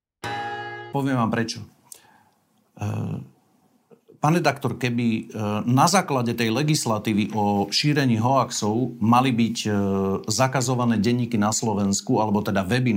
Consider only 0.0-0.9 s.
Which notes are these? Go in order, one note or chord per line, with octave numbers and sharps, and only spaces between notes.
A#2 G#4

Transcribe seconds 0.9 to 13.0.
poviem vám prečo. Uh, Pán redaktor, keby e, na základe tej legislatívy o šírení hoaxov mali byť e, zakazované denníky na Slovensku, alebo teda weby